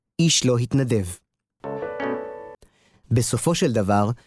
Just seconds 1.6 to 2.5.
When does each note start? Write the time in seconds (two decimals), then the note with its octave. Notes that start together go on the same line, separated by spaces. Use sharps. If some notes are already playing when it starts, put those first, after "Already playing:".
1.64 C#2 A4 C#5
1.82 B4 D5
2.00 B2 A3 C#4 A4 C#5